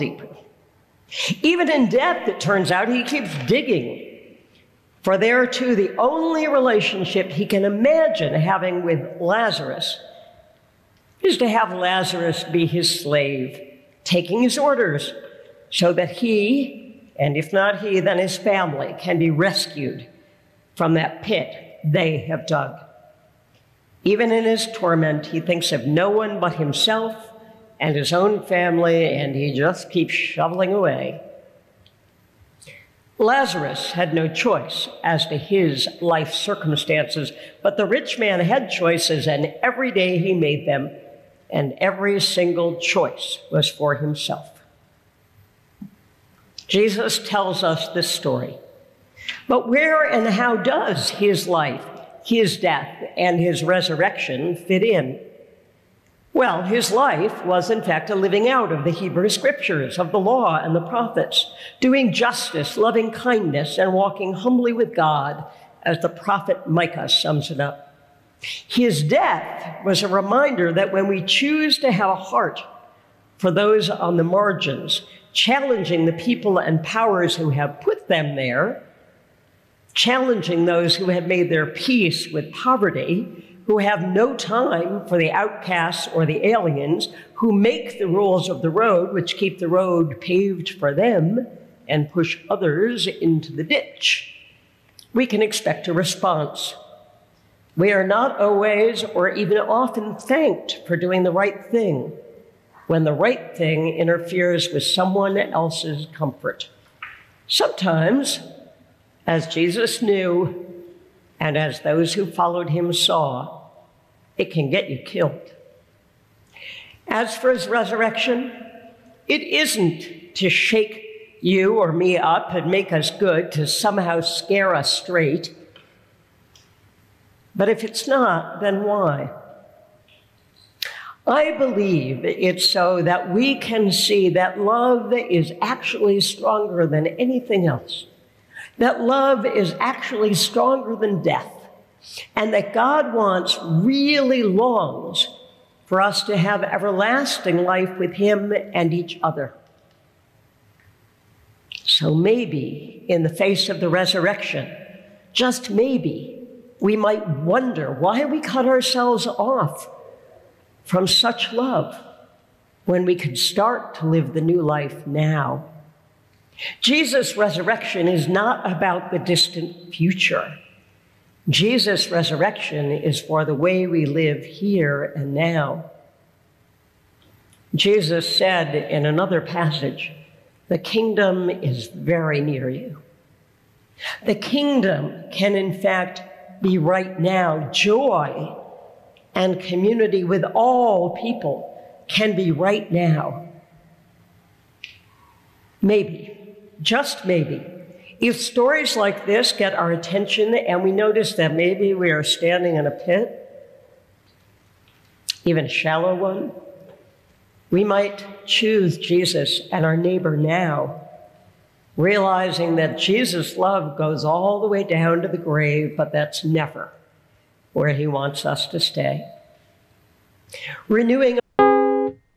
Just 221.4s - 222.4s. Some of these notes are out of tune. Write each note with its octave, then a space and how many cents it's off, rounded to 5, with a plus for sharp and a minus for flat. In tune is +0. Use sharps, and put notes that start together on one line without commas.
C4 +45 G#4 -30 B4 +45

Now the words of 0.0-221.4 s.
deeper. Even in death, it turns out he keeps digging. For there, too, the only relationship he can imagine having with Lazarus is to have Lazarus be his slave, taking his orders so that he, and if not he, then his family, can be rescued from that pit they have dug. Even in his torment, he thinks of no one but himself and his own family, and he just keeps shoveling away. Lazarus had no choice as to his life circumstances, but the rich man had choices, and every day he made them, and every single choice was for himself. Jesus tells us this story. But where and how does his life his death and his resurrection fit in? Well, his life was, in fact, a living out of the Hebrew scriptures, of the law and the prophets, doing justice, loving kindness, and walking humbly with God, as the prophet Micah sums it up. His death was a reminder that when we choose to have a heart for those on the margins, challenging the people and powers who have put them there, challenging those who have made their peace with poverty, who have no time for the outcasts or the aliens, who make the rules of the road, which keep the road paved for them and push others into the ditch. We can expect a response. We are not always or even often thanked for doing the right thing when the right thing interferes with someone else's comfort. Sometimes as Jesus knew, and as those who followed him saw, it can get you killed. As for his resurrection, it isn't to shake you or me up and make us good, to somehow scare us straight. But if it's not, then why? I believe it's so that we can see that love is actually stronger than anything else that love is actually stronger than death, and that God wants, really longs for us to have everlasting life with Him and each other. So maybe in the face of the resurrection, just maybe, we might wonder why we cut ourselves off from such love when we could start to live the new life now. Jesus' resurrection is not about the distant future. Jesus' resurrection is for the way we live here and now. Jesus said in another passage, The kingdom is very near you. The kingdom can, in fact, be right now. Joy and community with all people can be right now. Maybe just maybe, if stories like this get our attention and we notice that maybe we are standing in a pit, even a shallow one, we might choose Jesus and our neighbor now, realizing that Jesus' love goes all the way down to the grave, but that's never where he wants us to stay. Renewing